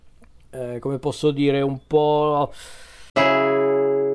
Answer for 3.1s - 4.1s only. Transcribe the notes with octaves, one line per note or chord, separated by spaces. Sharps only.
C#3 F#3 E4 G#4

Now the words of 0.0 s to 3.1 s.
Eh, come posso dire, un po'